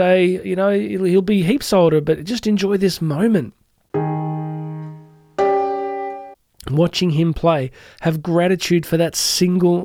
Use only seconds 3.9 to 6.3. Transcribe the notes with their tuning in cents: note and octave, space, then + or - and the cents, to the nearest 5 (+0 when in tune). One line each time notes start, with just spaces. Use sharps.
D#3 +0 G#4 +0
C#4 +20 G4 +10 D5 +0